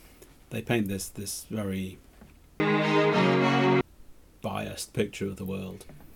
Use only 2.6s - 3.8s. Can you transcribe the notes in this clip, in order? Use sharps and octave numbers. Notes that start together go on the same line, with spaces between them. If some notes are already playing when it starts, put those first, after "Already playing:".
Already playing: D#3 G#3
D#4
C#3 F#3 A#3 D#4
F#4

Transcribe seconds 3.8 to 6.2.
biased picture of the world.